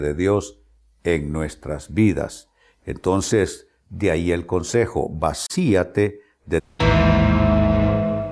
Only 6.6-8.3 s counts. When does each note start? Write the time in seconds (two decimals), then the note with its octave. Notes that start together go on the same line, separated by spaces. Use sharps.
6.80 A1 D#2 G#2 E3 A#5